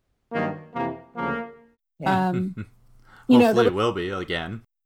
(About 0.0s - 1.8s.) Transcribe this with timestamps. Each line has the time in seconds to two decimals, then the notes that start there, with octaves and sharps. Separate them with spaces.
0.33 G2 D#3 F#3 A#3
0.74 F2 C3 E3 A#3
1.16 D2 C#3 F3 A#3